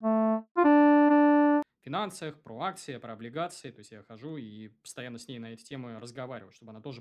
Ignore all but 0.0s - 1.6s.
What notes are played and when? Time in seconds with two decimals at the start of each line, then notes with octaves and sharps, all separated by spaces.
0.03 A3
0.57 F4
0.64 D4
1.10 D4